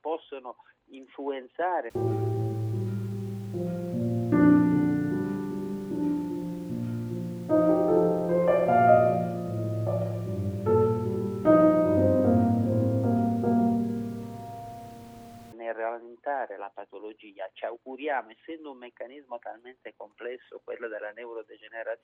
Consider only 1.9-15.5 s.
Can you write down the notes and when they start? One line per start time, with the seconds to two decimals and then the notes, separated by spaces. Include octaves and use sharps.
1.95 A2 G4
2.34 A2
2.73 G3
3.13 G3
3.54 F3
3.93 A#2
4.32 F2 D4
4.72 D3
5.11 G3
5.51 G3
5.90 F3 D4
6.30 F3
6.69 A#2
7.10 F3
7.48 F3 D#4
7.69 G4
7.88 F3 A4
8.28 F3 C5
8.48 D5
8.68 A#2 F5
8.87 D#5
9.07 F3
9.47 A2
9.86 F3 D5
10.26 G2
10.66 A#2 A4
11.05 G3
11.44 F3 D#4
11.84 G2
11.97 C4
12.24 A2 A#3
12.63 A2 C4
13.03 G3 A#3
13.43 G3 A#3